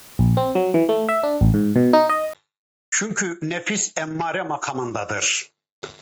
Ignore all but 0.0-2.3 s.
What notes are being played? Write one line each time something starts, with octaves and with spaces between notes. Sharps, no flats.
A#1
C4
F#3
E3
A3
E5
D4
A1
G#2
B2
D#4
D#5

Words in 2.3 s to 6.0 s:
Çünkü nefis emmare makamındadır.